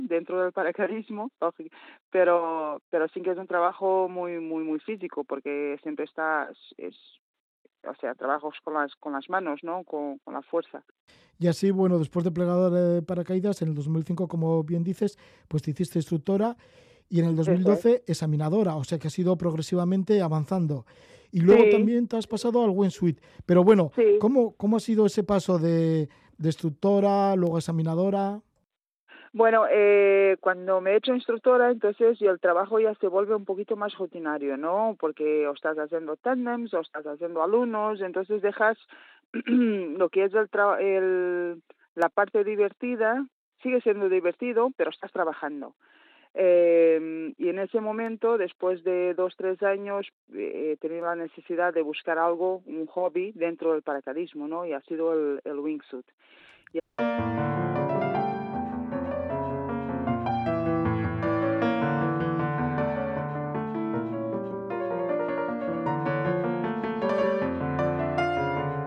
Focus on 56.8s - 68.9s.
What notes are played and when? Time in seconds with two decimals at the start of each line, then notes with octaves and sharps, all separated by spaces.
56.99 A#3 D5
57.18 A2
57.37 D3
57.56 F3
57.76 C#3 D5
57.89 E5
57.95 G3
58.01 F5
58.14 A3 G5
58.33 A3
58.53 E2
58.72 E2
58.92 F2 C#5
59.06 C#5
59.10 F2 D5
59.30 C#3 E5
59.50 C#3
59.69 A#3
59.89 F2
60.07 A#2 F5
60.26 A#2 G5
60.46 E3 E5
60.66 E3
60.85 A2
61.04 A2
61.23 E3 D5
61.42 C#4
61.62 A#3
61.82 D3
62.01 E3
62.20 E3
62.39 D3
62.58 E2
62.78 A3 D5
62.96 C#4
63.16 D3
63.35 D4
63.55 A3
63.74 E4
63.93 A#2 A#4
64.13 C#4 C#5
64.33 G3
64.51 G3
64.70 F4 A#4
64.80 C#5
64.90 F3 A#4
64.99 C#5
65.09 D4 D5
65.19 A#4
65.28 D4 C#5
65.38 A#4
65.48 A#3
65.61 C#5
65.67 E3
65.73 C#5
65.86 D3 A#5
66.05 D3 C#5
66.25 F3 C#5
66.44 A#3
66.64 A3
66.83 A3
67.02 G3 C#5
67.09 D5
67.18 G3 C#5
67.41 F2
67.60 D3
67.79 F3 D5
67.99 D4 E5
68.17 F4 F5
68.37 C#3
68.56 D3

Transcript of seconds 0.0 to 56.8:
dentro del paracaidismo, pero, pero sí que es un trabajo muy, muy, muy físico, porque siempre está, es, o sea, trabajos con las, con las manos, ¿no? Con, con la fuerza. Y así, bueno, después de plegador de paracaídas, en el 2005, como bien dices, pues te hiciste instructora y en el 2012 examinadora, o sea que ha sido progresivamente avanzando. Y luego también te has pasado al Wingsuit. Pero bueno, ¿cómo, ¿cómo ha sido ese paso de, de instructora, luego examinadora? Bueno, eh, cuando me he hecho instructora, entonces el trabajo ya se vuelve un poquito más rutinario, ¿no? Porque o estás haciendo tandems, o estás haciendo alumnos, entonces dejas lo que es el, el la parte divertida, sigue siendo divertido, pero estás trabajando. Eh, y en ese momento, después de dos, tres años, eh, tenido la necesidad de buscar algo, un hobby dentro del paracaidismo, ¿no? Y ha sido el, el wingsuit. Y